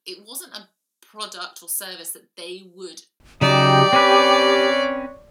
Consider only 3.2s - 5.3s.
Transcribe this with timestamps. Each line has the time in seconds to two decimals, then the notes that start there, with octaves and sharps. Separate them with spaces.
3.41 C#3 F#3 D#4 G4 D5
3.93 C4 C#4 B4 C#5